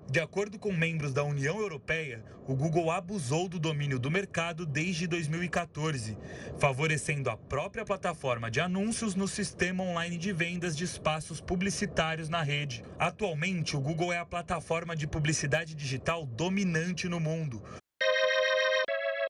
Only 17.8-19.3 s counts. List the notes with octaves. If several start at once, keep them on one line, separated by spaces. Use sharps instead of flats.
C5 D#5 C6 A#6
C#5 E5